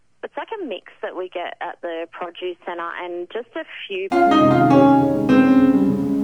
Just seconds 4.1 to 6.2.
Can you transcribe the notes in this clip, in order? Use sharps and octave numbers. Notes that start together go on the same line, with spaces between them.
C#4 F4
G#3 D#4
C3
F4
D#3
C#4 G4
D#4
C#3
G#3
C#3 C4
C#4
C#3
G3
C#3
G#3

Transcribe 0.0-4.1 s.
it's like a mix that we get at the produce centre and just a few